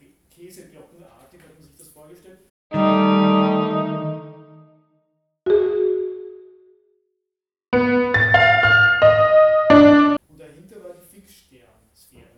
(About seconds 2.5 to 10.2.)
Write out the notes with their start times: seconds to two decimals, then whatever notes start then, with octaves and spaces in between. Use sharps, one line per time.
2.74 D#3 G3 A3 D#4
5.46 F#4 G#4
7.73 B3
8.14 A6
8.34 F5
8.63 F6
9.02 D#5
9.70 D4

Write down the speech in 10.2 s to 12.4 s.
Und dahinter war die Fixsternsphäre.